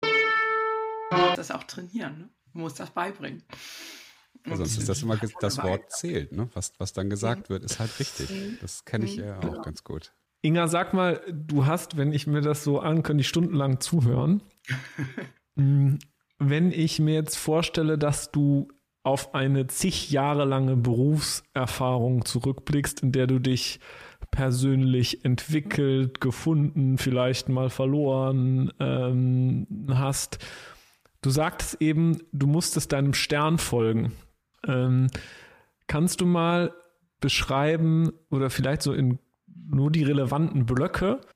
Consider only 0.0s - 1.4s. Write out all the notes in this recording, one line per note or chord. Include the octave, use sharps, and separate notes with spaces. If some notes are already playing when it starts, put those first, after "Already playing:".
A4
F3 F4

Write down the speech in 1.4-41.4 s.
das auch trainieren. Ne? Man muss das beibringen. Und sonst ist das immer das Wort zählt, ne? Was, was dann gesagt mhm. wird, ist halt richtig. Mhm. Das kenne ich ja auch genau. ganz gut. Inga, sag mal, du hast, wenn ich mir das so an, könnte ich stundenlang zuhören. Mm, wenn ich mir jetzt vorstelle, dass du auf eine zig Jahre lange Berufserfahrung zurückblickst, in der du dich persönlich entwickelt, gefunden, vielleicht mal verloren ähm, hast Du sagtest eben, du musstest deinem Stern folgen. Ähm, kannst du mal beschreiben oder vielleicht so in nur die relevanten Blöcke